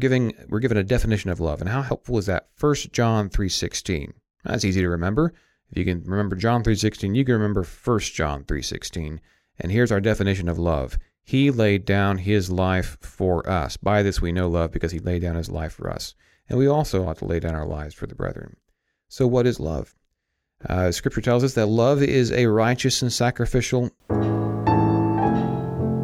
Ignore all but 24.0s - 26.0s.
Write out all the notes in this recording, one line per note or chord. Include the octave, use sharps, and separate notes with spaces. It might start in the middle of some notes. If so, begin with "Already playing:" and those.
A1 A2 E3 G#3
A1 A2 E3 G#3 A5
G5
C2 C3 F3 A3 G#5
C2 C3 F3 A3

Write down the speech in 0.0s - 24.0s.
giving we're given a definition of love, and how helpful is that? 1 John 3:16. That's easy to remember. If you can remember John 3:16, you can remember 1 John 3:16. And here's our definition of love. He laid down his life for us. By this we know love because he laid down his life for us. And we also ought to lay down our lives for the brethren. So what is love? Uh, scripture tells us that love is a righteous and sacrificial